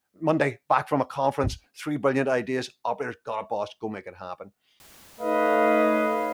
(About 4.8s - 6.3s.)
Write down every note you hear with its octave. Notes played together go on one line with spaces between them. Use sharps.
A3 D#4 B4 C#5 D#5 F5